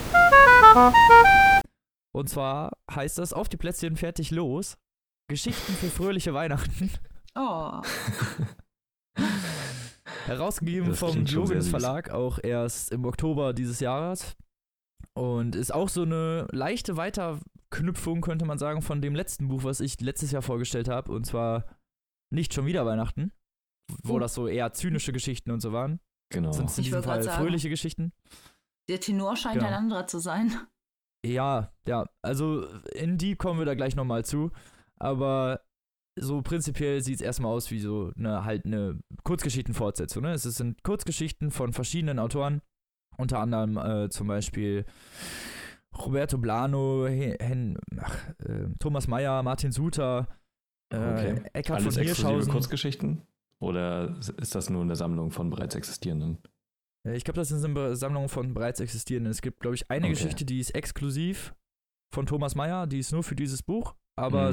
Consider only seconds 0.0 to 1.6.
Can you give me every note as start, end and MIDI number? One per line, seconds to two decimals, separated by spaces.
0.14 0.28 77
0.32 0.45 73
0.46 0.60 71
0.62 0.72 69
0.75 0.88 59
0.94 1.07 82
1.10 1.21 70
1.24 1.58 79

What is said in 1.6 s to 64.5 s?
Und zwar heißt das Auf die Plätzchen fertig los. Geschichten für fröhliche Weihnachten. Oh, Herausgegeben Das vom süß. Verlag, auch erst im Oktober dieses Jahres. Und ist auch so eine leichte Weiterknüpfung, könnte man sagen, von dem letzten Buch, was ich letztes Jahr vorgestellt habe. Und zwar nicht schon wieder Weihnachten, wo Oh. das so eher zynische Geschichten und so waren. Genau. Sind es in diesem Fall sagen. fröhliche Geschichten? der Tenor scheint Genau. ein anderer zu sein. Ja, ja, also in die kommen wir da gleich nochmal zu. Aber so prinzipiell sieht es erstmal aus wie so eine halt eine Kurzgeschichtenfortsetzung. Ne? Es sind Kurzgeschichten von verschiedenen Autoren, unter anderem äh, zum Beispiel Roberto Blano, Hen, ach, äh, Thomas Mayer, Martin Suter, äh, Okay. Eckhard Alles von exklusive Hirschhausen. Kurzgeschichten? Oder ist das nur eine Sammlung von bereits existierenden? Äh, Ich glaube, das sind Be- Sammlungen von bereits existierenden. Es gibt, glaube ich, eine Okay. Geschichte, die ist exklusiv von Thomas Mayer, die ist nur für dieses Buch, aber Mhm.